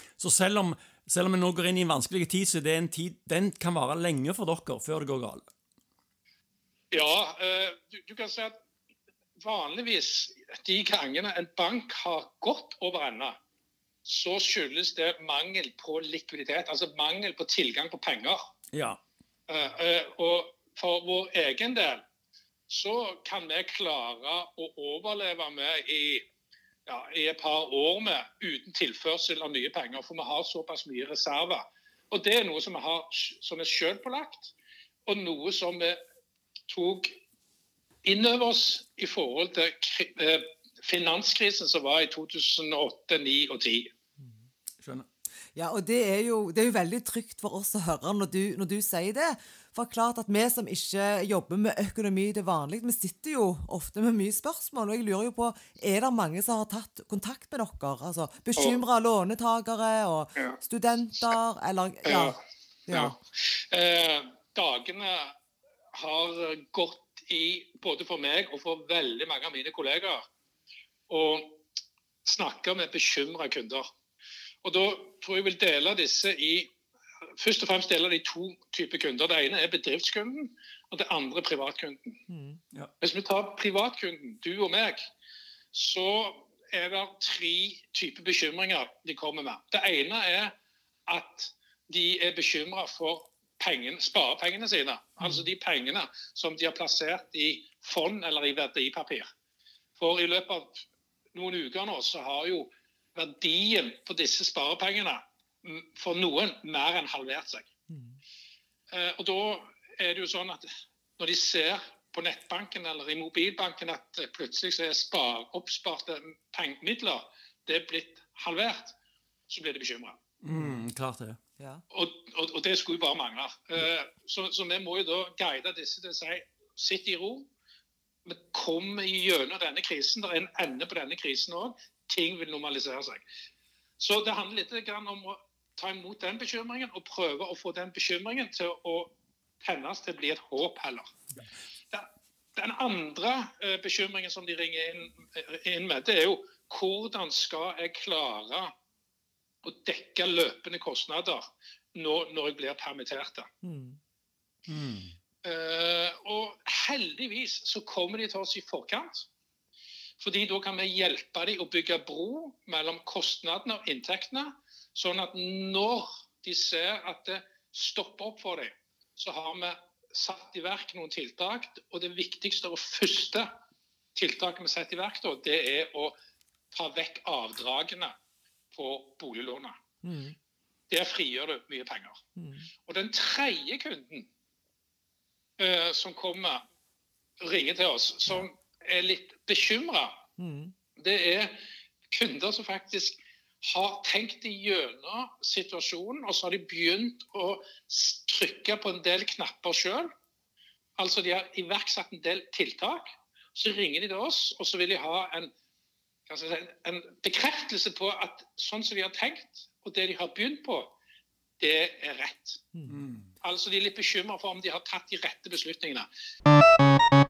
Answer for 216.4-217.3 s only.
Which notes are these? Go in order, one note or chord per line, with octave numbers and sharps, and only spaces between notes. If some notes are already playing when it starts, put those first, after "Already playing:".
D3
E5
C#3
A#5
C#3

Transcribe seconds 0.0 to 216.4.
så selv, om, selv om vi nå går inn i en vanskelig tid, så det er en tid, den kan vare lenge for dere før det går galt. Ja, eh, du, du kan si at vanligvis de gangene en bank har gått over ende, så skyldes det mangel på likviditet, altså mangel på tilgang på penger. Ja. Eh, eh, og for vår egen del så kan vi klare å overleve med i, ja, i et par år med uten tilførsel av nye penger, for vi har såpass mye reserver. Og det er noe som, vi har, som er selvpålagt, og noe som vi tok inn over oss i forhold til eh, finanskrisen som var i 2008, 2009 og 2010. Skjønner. Ja, og det er, jo, det er jo veldig trygt for oss å høre når du, når du sier det. For klart at vi som ikke jobber med økonomi til vanlig, vi sitter jo ofte med mye spørsmål. Og jeg lurer jo på, er det mange som har tatt kontakt med dere? Altså bekymra lånetakere og Ja. studenter, eller Ja. ja. Eh, dagene har gått i, både for meg og for veldig mange av mine kollegaer, å snakke med bekymra kunder. Og da tror jeg jeg vil dele disse i Først og fremst dele de to typer kunder. Det ene er bedriftskunden, og det andre privatkunden. privatkunden. Ja. Hvis vi tar privatkunden, du og meg, så er det tre typer bekymringer de kommer med. Det ene er at de er bekymra for pengen, sparepengene sine. Altså de pengene som de har plassert i fond eller i verdipapir. For i løpet av noen uker nå så har jo verdien på disse sparepengene mm, for noen mer enn halvert seg. Mm. og da er det jo sånn at når de ser på nettbanken eller i mobilbanken at eh, plutselig så er spar, oppsparte midler det er blitt halvert, så blir de bekymra. Mm, klart det. ja. Og, og, og det skulle jo bare mangle. Uh, så, så vi må jo da guide disse til å si sitt i ro. Vi kommer gjennom denne krisen. Det er en ende på denne krisen òg. Ting vil normalisere seg. Så det handler litt om å ta imot den bekymringen og prøve å få den bekymringen til å tennes til å bli et håp heller. Den andre uh, bekymringen som de ringer inn, inn, med, det er jo hvordan skal jeg klare å dekke løpende kostnader når, når jeg blir permittert. Mm. Mm. Uh, og heldigvis så kommer de til oss i forkant. Fordi da kan vi hjelpe dem å bygge bro mellom kostnadene og inntektene. Sånn at når de ser at det stopper opp for dem, så har vi satt i verk noen tiltak. Og det viktigste og første tiltaket vi setter i verk, da, det er å ta vekk avdragene på boliglånet. Mm. Der frigjør du mye penger. Mm. Og den tredje kunden uh, som kommer, ringer til oss, som er litt bekymra, mm. det er kunder som faktisk har tenkt gjennom situasjonen, og så har de begynt å trykke på en del knapper sjøl. Altså de har iverksatt en del tiltak. Så ringer de til oss, og så vil de ha en, si, en bekreftelse på at sånn som de har tenkt, og det de har begynt på, det er rett. Mm. Altså De er litt bekymra for om de har tatt de rette beslutningene.